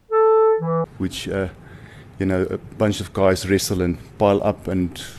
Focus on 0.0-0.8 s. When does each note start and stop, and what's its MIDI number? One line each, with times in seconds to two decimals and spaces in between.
0.11 0.53 69
0.59 0.82 52